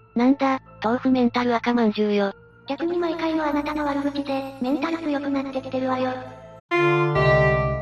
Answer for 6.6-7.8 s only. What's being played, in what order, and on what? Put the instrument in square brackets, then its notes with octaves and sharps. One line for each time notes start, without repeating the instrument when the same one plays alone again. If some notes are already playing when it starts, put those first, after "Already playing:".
[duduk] D3 [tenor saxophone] F4
[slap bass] C2 G#3 [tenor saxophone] G4 [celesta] D#5 E5